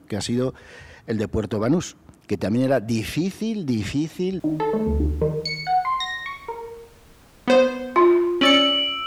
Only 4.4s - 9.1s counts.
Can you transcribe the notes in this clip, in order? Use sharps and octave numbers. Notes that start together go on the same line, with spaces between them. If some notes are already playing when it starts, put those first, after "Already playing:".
D#3
A4
A3
D2
D#2
D#3
C#7
F#5
C6
A#6
C#6
A#4
B3 C5
F4
C#4 D5 E6 C#7 D7 F#7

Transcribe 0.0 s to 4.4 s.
que ha sido el de Puerto Banús, que también era difícil, difícil,